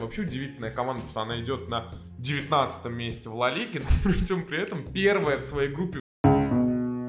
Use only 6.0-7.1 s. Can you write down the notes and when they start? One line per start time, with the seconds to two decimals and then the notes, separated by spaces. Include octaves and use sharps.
6.24 C#2
6.51 B2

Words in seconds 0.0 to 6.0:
вообще удивительная команда, потому что она идет на 19 месте в Ла Лиге, но при всем при этом первая в своей группе